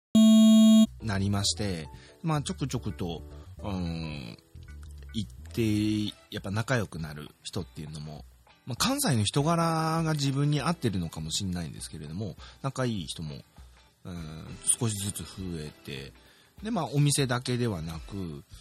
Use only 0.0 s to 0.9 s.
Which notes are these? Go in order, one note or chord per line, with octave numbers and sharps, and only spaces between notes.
A3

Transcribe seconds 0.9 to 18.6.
なりまして、まあちょくちょくと、うん、行って、やっぱ仲良くなる人っていうのも、まあ関西の人柄が自分に合ってるのかもしれないんですけれども、仲いい人も、うん、少しずつ増えて、で、まあお店だけではなく、